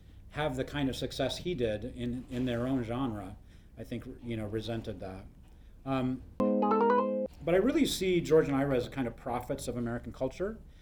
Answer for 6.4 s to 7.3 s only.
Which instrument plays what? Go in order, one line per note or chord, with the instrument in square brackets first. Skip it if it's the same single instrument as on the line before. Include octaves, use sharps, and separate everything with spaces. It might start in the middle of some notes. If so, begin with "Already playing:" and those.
Already playing: [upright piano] G#3 B3 D#4 [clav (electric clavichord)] C5
[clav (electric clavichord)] G#4
A4
A#4
B4
C5